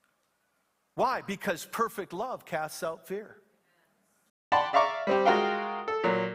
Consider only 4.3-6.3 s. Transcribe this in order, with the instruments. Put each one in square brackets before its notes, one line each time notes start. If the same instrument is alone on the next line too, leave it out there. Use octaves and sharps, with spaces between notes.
[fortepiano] D5 F#5 G5 A5 B5 C6
D5 E5 F5 A#5 C#6 D6
G3 C4 G4
G#3 F4 F#4 A#4 F5 G5
A4
A#2 F#3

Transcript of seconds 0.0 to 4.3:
Why? Because perfect love casts out fear.